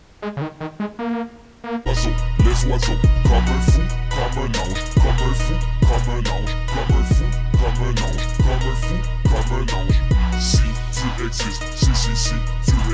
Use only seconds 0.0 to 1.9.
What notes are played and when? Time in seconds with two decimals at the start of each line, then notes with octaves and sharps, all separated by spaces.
0.22 G#3
0.37 C#3
0.41 D#3
0.61 D#3
0.80 G#3
0.99 A#3
1.64 A#3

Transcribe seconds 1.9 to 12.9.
oiseaux, les oiseaux, comme un fou, comme un ange, comme un fou, comme un ange, comme un fou, comme un ange, comme un fou, comme un ange. Si tu existes, si si si, tu